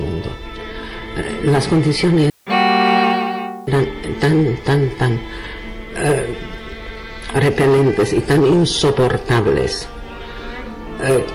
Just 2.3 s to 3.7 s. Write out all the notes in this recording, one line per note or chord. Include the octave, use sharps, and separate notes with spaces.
G3 A#3 F#4 G4